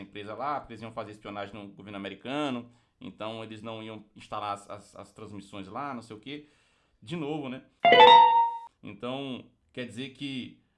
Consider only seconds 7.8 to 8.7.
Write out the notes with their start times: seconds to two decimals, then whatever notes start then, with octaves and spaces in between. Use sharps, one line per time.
7.85 F5
7.92 B4
8.00 A5
8.07 A#5